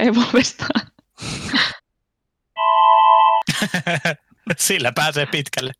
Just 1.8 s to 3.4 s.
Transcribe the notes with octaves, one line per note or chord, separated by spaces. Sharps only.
E5 A5 B5 C6